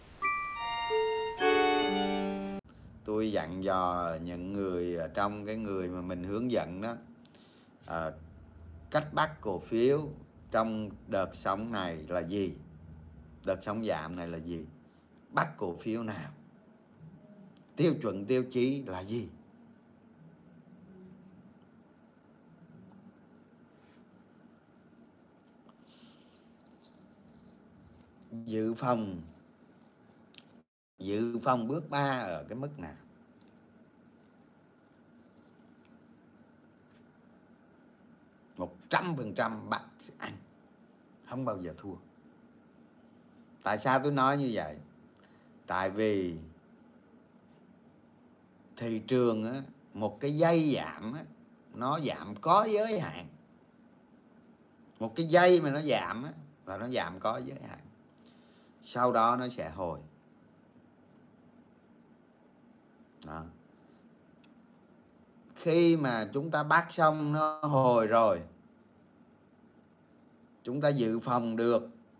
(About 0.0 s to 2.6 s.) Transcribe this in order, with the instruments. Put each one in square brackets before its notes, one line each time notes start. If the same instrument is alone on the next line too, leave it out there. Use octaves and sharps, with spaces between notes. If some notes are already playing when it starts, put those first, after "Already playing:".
[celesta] D6 B6 D7
[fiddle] F5 A#5
[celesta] A4
[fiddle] D4 F#5 [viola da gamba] F#4 G#4 [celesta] A4 G#6 G7
[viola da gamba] G3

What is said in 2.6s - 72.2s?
Tôi dặn dò những người trong cái người mà mình hướng dẫn đó à, cách bắt cổ phiếu trong đợt sóng này là gì? Đợt sóng giảm này là gì? Bắt cổ phiếu nào? Tiêu chuẩn tiêu chí là gì? Dự phòng. Dự phòng bước 3 ở cái mức nào? Một trăm phần trăm bắt ăn. Không bao giờ thua. Tại sao tôi nói như vậy? Tại vì thị trường á, một cái dây giảm á, nó giảm có giới hạn. Một cái dây mà nó giảm á, là nó giảm có giới hạn. Sau đó nó sẽ hồi. Đó khi mà chúng ta bắt xong nó hồi rồi, chúng ta dự phòng được